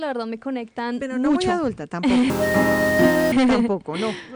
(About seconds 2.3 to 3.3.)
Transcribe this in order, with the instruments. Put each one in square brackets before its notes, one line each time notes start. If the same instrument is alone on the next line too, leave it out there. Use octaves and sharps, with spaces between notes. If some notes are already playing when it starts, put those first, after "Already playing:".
Already playing: [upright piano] F2 C3 G#3 C4 D#4
[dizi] D#5
[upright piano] F2 C3 G#3 C4 D#4
F3 C4 D#4